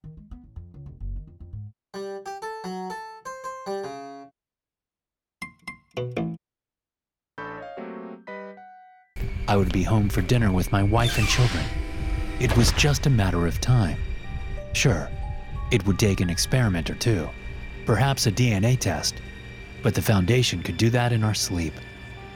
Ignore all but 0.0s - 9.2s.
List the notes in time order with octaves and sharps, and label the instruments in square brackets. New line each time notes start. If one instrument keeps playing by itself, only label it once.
[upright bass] D#3
G#3
B3
A1
F2
C#2
E1
F#1
D#3
F2
F2
G#2
[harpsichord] G3
G4
A4
F#3
A4
C5
C5
G3
C#3
C6
C6
B2
A1
[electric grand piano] A1 D4 A4 B5 C#6 G6
C#5 D#5 F5
F#3 A3 A#3 C4 F#4 G4
G3 B4 D#5 B5 B6
F#5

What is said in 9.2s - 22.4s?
I would be home for dinner with my wife and children. It was just a matter of time. Sure, it would take an experiment or two, perhaps a DNA test, but the Foundation could do that in our sleep.